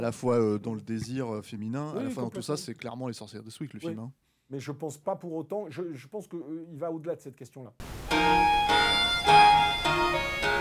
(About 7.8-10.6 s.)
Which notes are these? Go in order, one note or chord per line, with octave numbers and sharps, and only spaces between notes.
F3 A#3 D#4 A#4 G#5
G#2 G#3 C#4 A#4 F5
G#2 D#3 A#3 C#4 G#4 G#5
F5
D#3 A#3 F4 D#5
C#5
A#2 G#3